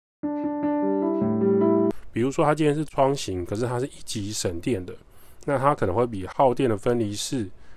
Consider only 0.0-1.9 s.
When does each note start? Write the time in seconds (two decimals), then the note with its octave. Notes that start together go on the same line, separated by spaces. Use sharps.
0.23 D4
0.44 D4
0.63 D4
0.82 G3
1.02 E4
1.21 A2
1.41 G3
1.61 E4